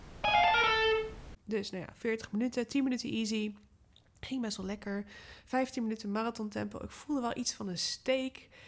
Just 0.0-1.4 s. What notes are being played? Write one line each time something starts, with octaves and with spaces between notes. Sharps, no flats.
G#5
F5
A5
A#4
A4